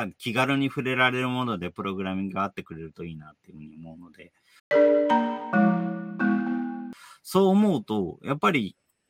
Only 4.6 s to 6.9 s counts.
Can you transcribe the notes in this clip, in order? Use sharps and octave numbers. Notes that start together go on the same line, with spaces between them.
D4 G#4 A#4 D5
A#3 A#5 B5
F3 G#3 E4
G#3 B3 E4
B3